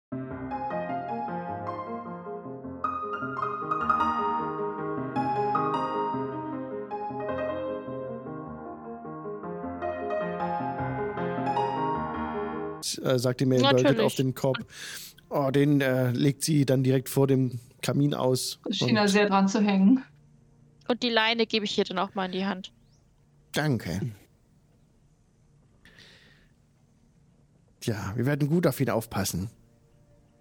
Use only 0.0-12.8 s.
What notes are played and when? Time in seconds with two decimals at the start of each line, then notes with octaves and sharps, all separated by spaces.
0.12 C3
0.31 C2
0.51 C4 G#5
0.70 F3 D#5
0.89 C3 F5
1.08 A#3 G#5
1.28 F3
1.48 G#2
1.67 F4 C6
1.87 A#3
2.05 F3
2.25 G#3
2.45 C3
2.63 F2
2.84 C4 D#6
3.03 G#3
3.13 F6
3.22 C3
3.37 C6
3.42 G#3 D#6
3.62 D#3
3.71 D#6
3.80 D#2 F6
3.89 D#6
3.99 D#2 A#5
4.19 G#3
4.39 D#3
4.58 G#3
4.78 D#3
4.97 C3
5.16 C3 G#5
5.36 G#3 G#5
5.55 D#3 D#6
5.74 C4 A#5
5.94 G#3
6.13 C3
6.32 D#4
6.53 C4
6.71 G#3
6.91 G#3 G#5
7.10 C3
7.20 D#5
7.28 F2 C5
7.38 D#5
7.49 D#4 C5
7.68 G#3
7.87 C3
8.07 A#3
8.26 D#3
8.46 D#2
8.65 F4
8.84 A#3
9.05 D#3
9.24 G#3
9.43 F3
9.63 F2
9.82 F4 D#5
10.01 G#3
10.10 D#5
10.21 F3
10.40 F3 G#5
10.60 C3
10.78 C2
10.98 G#3
11.17 F3
11.37 C3
11.46 G#5
11.56 G#3 A#5
11.76 D#3
11.94 D#2
12.14 D#2
12.34 G#3
12.53 D#3